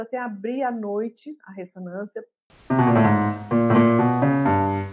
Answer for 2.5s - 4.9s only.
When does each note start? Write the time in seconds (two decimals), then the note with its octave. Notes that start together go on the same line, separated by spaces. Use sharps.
2.70 C3
2.78 B2
2.87 A#2
2.95 A2
3.04 G#2
3.51 A#2
3.70 A2
3.75 A#2
3.99 B2
4.22 C#3
4.45 G2